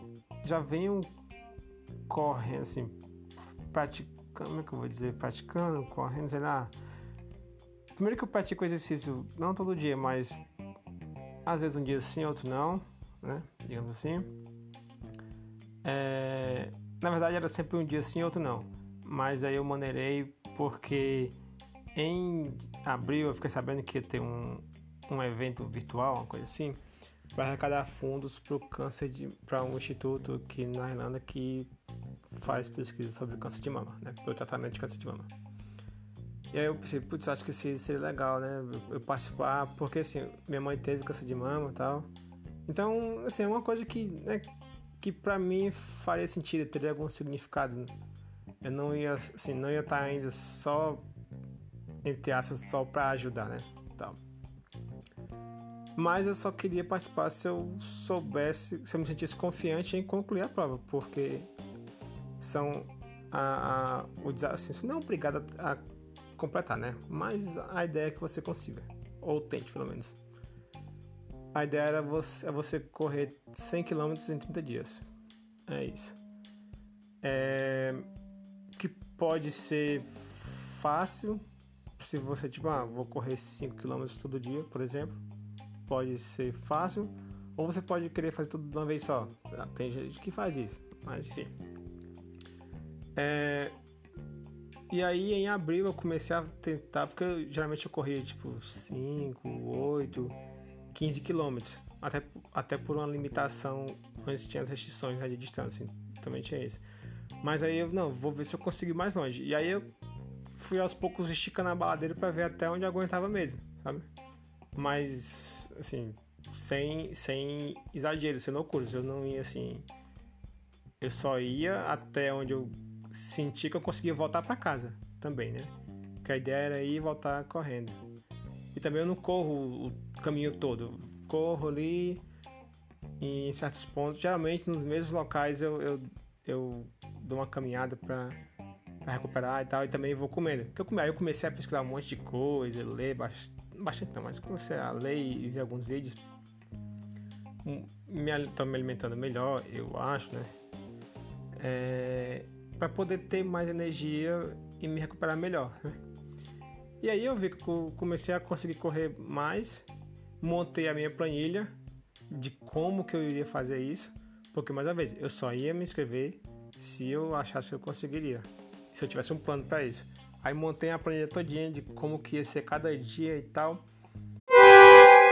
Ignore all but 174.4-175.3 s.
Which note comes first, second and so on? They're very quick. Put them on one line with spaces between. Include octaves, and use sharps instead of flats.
C5 B4 G4 G5 G#5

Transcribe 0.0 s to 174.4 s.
já venho correndo, assim, praticando, como é que eu vou dizer? Praticando, correndo, sei lá. Primeiro que eu pratico exercício, não todo dia, mas às vezes um dia sim, outro não, né? Digamos assim. É... Na verdade era sempre um dia sim, outro não. Mas aí eu maneirei porque em abril eu fiquei sabendo que ia ter um, um evento virtual, uma coisa assim para arrecadar fundos para o câncer de para um instituto aqui na Irlanda que faz pesquisa sobre o câncer de mama, né, pelo tratamento de câncer de mama. E aí eu pensei, putz, acho que seria legal, né? Eu participar, porque assim, minha mãe teve câncer de mama e tal. Então, assim, é uma coisa que, né, que pra mim faria sentido, teria algum significado. Eu não ia, assim, não ia estar ainda só, entre aspas, só pra ajudar, né? Tal. Mas eu só queria participar se eu soubesse, se eu me sentisse confiante em concluir a prova, porque são a, a o desafio, assim, não é obrigado a, a completar, né? Mas a ideia é que você consiga, ou tente pelo menos. A ideia era você, é você correr 100 km em 30 dias. É isso. É, que pode ser fácil se você, tipo, ah, vou correr 5 km todo dia, por exemplo. Pode ser fácil. Ou você pode querer fazer tudo de uma vez só. Tem gente que faz isso. Mas enfim. É, e aí em abril eu comecei a tentar, porque eu, geralmente eu corria tipo 5, 8, 15 quilômetros. Até, até por uma limitação, antes tinha as restrições né, de distância, também tinha isso. Mas aí eu, não, vou ver se eu consigo ir mais longe. E aí eu fui aos poucos esticando a baladeira para ver até onde aguentava mesmo, sabe? Mas, assim, sem, sem exagero, sem loucura. Eu não ia assim. Eu só ia até onde eu senti que eu conseguia voltar para casa também, né? Que a ideia era ir e voltar correndo. E também eu não corro o caminho todo. corro ali em certos pontos. Geralmente nos mesmos locais eu, eu, eu dou uma caminhada para recuperar e tal. E também vou comendo. Eu, come, aí eu comecei a pesquisar um monte de coisa, ler bastante, não, mas comecei a ler e ver alguns vídeos. Me, tô me alimentando melhor, eu acho, né? É, para poder ter mais energia e me recuperar melhor. Né? E aí eu vi que comecei a conseguir correr mais, montei a minha planilha de como que eu iria fazer isso, porque mais uma vez eu só ia me inscrever se eu achasse que eu conseguiria, se eu tivesse um plano para isso. Aí montei a planilha todinha de como que ia ser cada dia e tal,